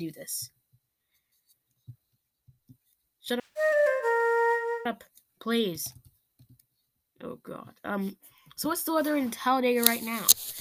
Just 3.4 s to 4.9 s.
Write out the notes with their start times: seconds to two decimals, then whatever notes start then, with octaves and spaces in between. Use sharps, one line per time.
3.57 D#5
3.72 D5
3.87 C5
4.02 A#4